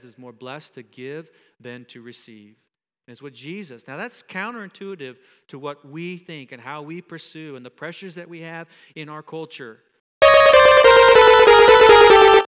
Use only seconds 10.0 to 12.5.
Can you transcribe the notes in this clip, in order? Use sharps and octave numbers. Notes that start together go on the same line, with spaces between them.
C#5 D#5
C5 D5
A#4 C5
A4 B4
G#4 A#4
A4 B4
A4
G#4 A#4
G4 A4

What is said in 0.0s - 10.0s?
It's more blessed to give than to receive. And it's what Jesus, now that's counterintuitive to what we think and how we pursue and the pressures that we have in our culture.